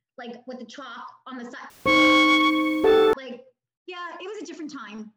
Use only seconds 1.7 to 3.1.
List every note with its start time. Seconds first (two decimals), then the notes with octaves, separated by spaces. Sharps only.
1.86 D#4 C5 C#6
2.84 G4 A4 F#5 A5